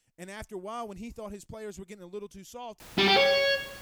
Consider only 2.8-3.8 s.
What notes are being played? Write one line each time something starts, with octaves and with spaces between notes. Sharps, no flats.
G3
G4
C#5